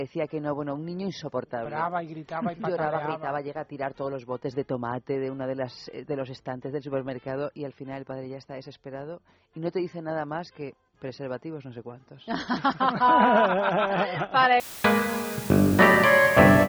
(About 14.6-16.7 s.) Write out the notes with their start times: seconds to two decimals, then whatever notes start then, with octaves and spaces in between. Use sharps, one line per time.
14.84 G#3 A#3 B4
15.50 G1
15.79 F#3 A3 G4 D5 D#5 B5
16.04 C#5 D5 C6
16.37 G1 G2 C3 D5 E5 E6